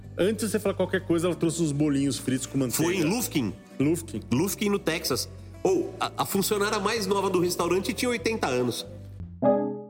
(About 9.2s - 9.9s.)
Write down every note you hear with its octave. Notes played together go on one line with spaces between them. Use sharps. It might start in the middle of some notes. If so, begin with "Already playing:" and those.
Already playing: F2
C3 G#3 D4 G#4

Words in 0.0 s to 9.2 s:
Antes de você falar qualquer coisa, ela trouxe uns bolinhos fritos com manteiga. Foi em Lufkin. Lufkin. Lufkin, no Texas. Ou, a, a funcionária mais nova do restaurante tinha 80 anos.